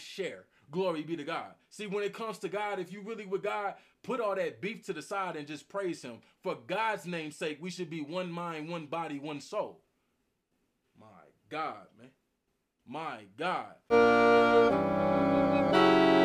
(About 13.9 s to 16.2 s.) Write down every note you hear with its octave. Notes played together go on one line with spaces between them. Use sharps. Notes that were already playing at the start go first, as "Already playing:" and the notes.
Already playing: A#2 A#3 D4 A#4
G2 E3 G3 C#4
C#3 F#3 C#4 E4 G4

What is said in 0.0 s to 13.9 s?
share. Glory be to God. See, when it comes to God, if you really with God, put all that beef to the side and just praise Him. For God's name's sake, we should be one mind, one body, one soul. My God, man. My God.